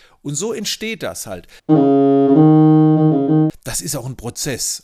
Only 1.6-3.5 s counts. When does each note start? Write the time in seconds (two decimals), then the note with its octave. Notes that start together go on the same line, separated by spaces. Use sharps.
1.69 D#3
1.75 C#3
2.27 C#3
2.35 D#3
2.96 D#3
3.11 C#3
3.27 D#3